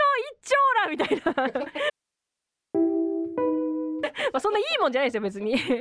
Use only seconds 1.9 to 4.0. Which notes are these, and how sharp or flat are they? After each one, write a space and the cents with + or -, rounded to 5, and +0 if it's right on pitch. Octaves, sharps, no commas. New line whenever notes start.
E4 +0 G4 +0
D#4 +5 B4 +0